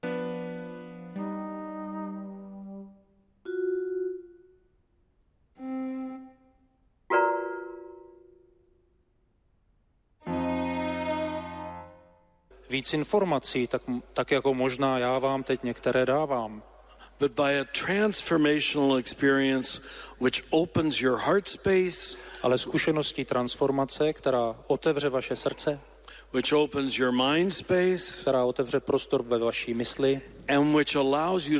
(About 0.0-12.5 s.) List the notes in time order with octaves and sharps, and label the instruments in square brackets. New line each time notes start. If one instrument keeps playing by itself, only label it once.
[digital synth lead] F3 [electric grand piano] B3 D4 B4
[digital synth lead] G3 [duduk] D#4
[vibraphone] F4 F#4
[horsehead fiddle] C4
[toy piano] F4 F#4 A#4 B4 D5 A#5
[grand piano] F2 [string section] D#4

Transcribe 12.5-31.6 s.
víc informací, tak, tak jako možná já vám teď některé dávám. but by a transformational experience which opens your heart space, ale zkušeností transformace, která otevře vaše srdce, which opens your mind space, která otevře prostor ve vaší mysli and which allows you